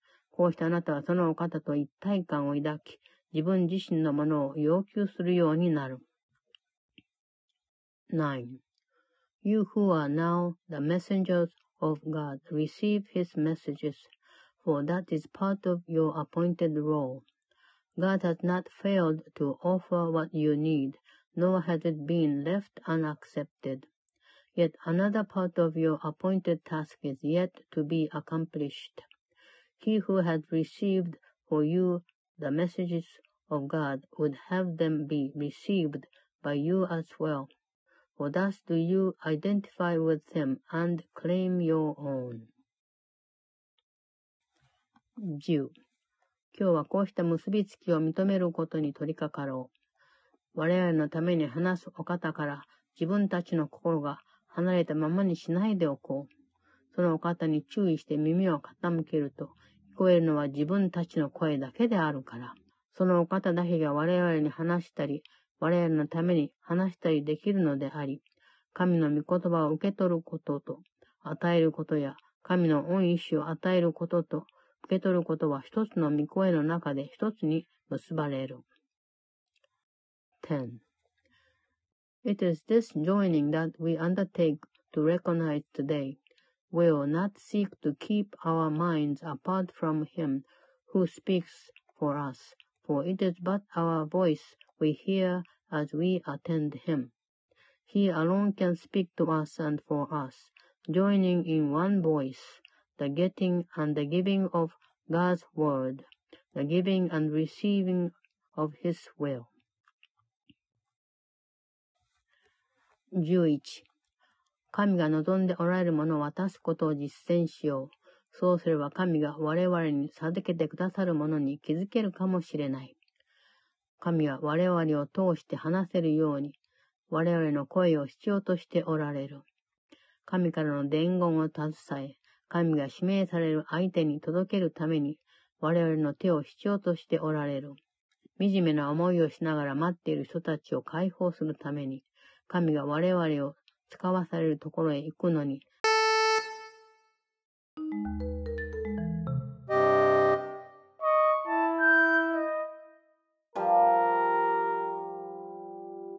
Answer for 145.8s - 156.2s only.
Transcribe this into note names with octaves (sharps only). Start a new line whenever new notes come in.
A4
D#4
G#3
D#2
B4
A#4
A6
A4
G#3
E3
C3
G2 C3 G4 D#5
D#5 C#6
E4 A5
G6
D#5
F3 G3 A#4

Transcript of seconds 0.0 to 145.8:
こうしてあなたはそのお方と一体感を抱き、自分自身のものを要求するようになる。9. You who are now the messengers of God receive his messages, for that is part of your appointed role. God has not failed to offer what you need, nor has it been left unaccepted. Yet another part of your appointed task is yet to be accomplished. He who has received for you the messages of God would have them be received by you as well. For thus do you identify with them and claim your own. 10. 今日はこうした結びつきを認めることに取り掛かろう。我々のために話すお方から自分たちの心が離れたままにしないでおこう。そのお方に注意して耳を傾けると、聞こえるのは自分たちの声だけであるから。そのお方だけが我々に話したり、我々のために話したりできるのであり、神の御言葉を受け取ることと、与えることや、神の恩意志を与えることと、受け取ることは一つの御声の中で一つに結ばれる。10. It is this joining that we undertake to recognize today. Will not seek to keep our minds apart from Him who speaks for us, for it is but our voice we hear as we attend Him. He alone can speak to us and for us, joining in one voice, the getting and the giving of God's word, the giving and receiving of His will. 11. 神が望んでおられるものを渡すことを実践しよう。そうすれば神が我々に授けてくださるものに気づけるかもしれない。神は我々を通して話せるように、我々の声を必要としておられる。神からの伝言を携え、神が指名される相手に届けるために、我々の手を必要としておられる。惨めな思いをしながら待っている人たちを解放するために、神が我々を使わされるところへ行くのに、